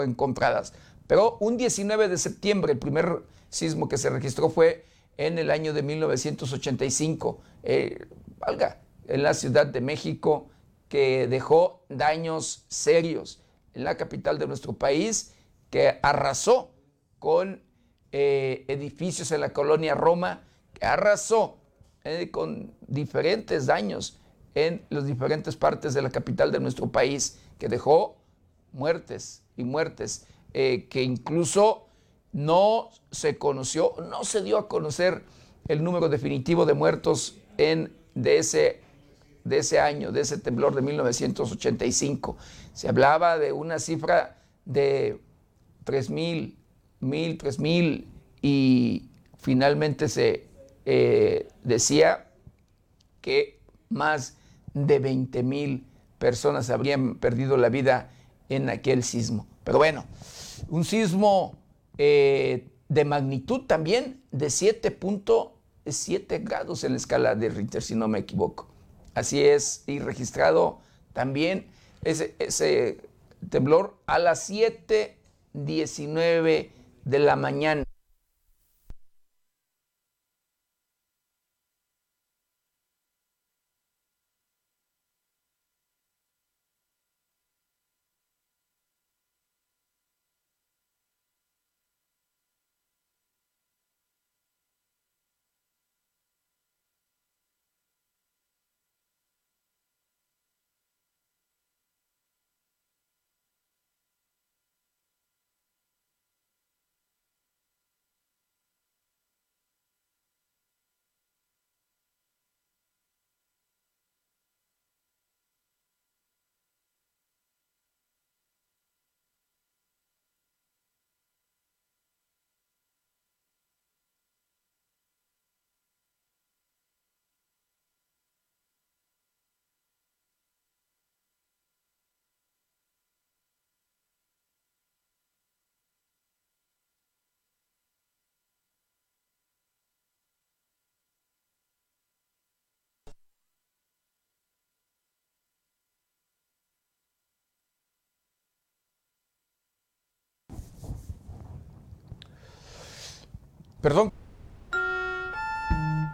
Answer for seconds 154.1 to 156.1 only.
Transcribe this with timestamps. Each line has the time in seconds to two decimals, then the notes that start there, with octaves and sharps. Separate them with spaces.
154.73 F#4 F6
155.35 A5
155.70 D#3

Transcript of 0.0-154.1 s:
encontradas. Pero un 19 de septiembre, el primer sismo que se registró fue en el año de 1985, eh, valga, en la Ciudad de México, que dejó daños serios en la capital de nuestro país, que arrasó con eh, edificios en la colonia Roma, que arrasó eh, con diferentes daños en las diferentes partes de la capital de nuestro país, que dejó muertes y muertes, eh, que incluso no se conoció, no se dio a conocer el número definitivo de muertos en, de, ese, de ese año, de ese temblor de 1985. Se hablaba de una cifra de 3.000, 1.000, 3.000 y finalmente se eh, decía que más de 20 mil personas habrían perdido la vida en aquel sismo. Pero bueno, un sismo eh, de magnitud también de 7.7 grados en la escala de Richter, si no me equivoco. Así es, y registrado también ese, ese temblor a las 7.19 de la mañana. Perdón,